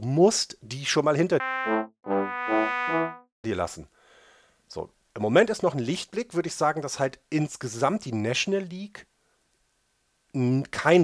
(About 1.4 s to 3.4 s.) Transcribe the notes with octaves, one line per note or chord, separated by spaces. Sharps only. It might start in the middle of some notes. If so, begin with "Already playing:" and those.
Already playing: C4
A2
G2 B3
A2
E3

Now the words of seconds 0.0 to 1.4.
musst die schon mal hinter